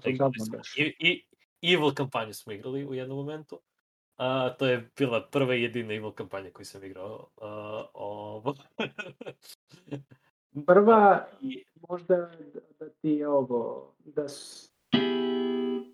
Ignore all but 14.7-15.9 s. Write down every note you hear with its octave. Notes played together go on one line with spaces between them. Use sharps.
B3 E4 G4 G#4